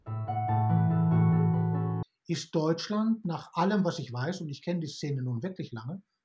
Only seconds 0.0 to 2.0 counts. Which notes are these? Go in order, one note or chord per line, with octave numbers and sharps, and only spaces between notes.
A2 E5
A2 F#5
A2 A5
E3 B4
A2 A4
A2 F#4
A2 A4
A2 B4
C#4 A4